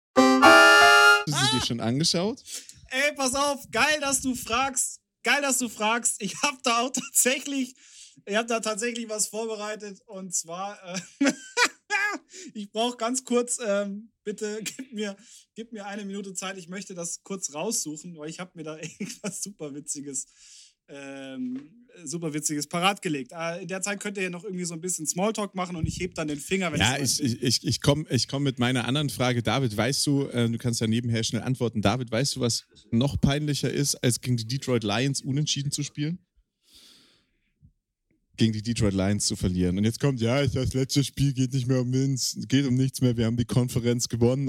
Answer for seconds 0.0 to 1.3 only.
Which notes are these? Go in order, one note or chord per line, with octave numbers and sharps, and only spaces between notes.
C4 G4
E4 G#4 D5 G5 C#6 F6
F5